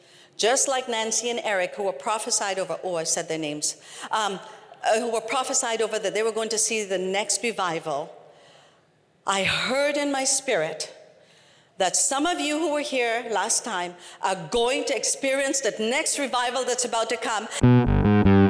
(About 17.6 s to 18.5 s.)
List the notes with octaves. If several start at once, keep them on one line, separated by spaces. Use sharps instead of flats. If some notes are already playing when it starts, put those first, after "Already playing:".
B2
G1
G#2
G2